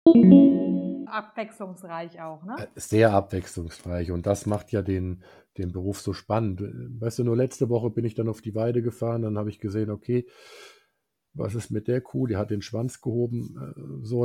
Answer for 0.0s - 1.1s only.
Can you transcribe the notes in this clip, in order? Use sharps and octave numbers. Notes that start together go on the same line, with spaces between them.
E4
A#3
F#3
C#4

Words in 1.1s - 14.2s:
abwechslungsreich auch, ne? Äh, sehr abwechslungsreich. Und das macht ja den, den Beruf so spannend. Weißt du, nur letzte Woche bin ich dann auf die Weide gefahren, dann habe ich gesehen, okay, was ist mit der Kuh? Die hat den Schwanz gehoben. Äh, so,